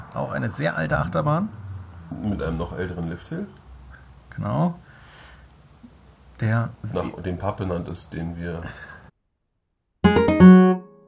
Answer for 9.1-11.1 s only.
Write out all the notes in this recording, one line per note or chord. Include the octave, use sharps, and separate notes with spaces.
G#3
A#4
D#4
F#3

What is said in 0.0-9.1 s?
Auch eine sehr alte Achterbahn. Mit einem noch älteren Lifthill. Genau. Der, Nach dem Pub benannt ist, den wir.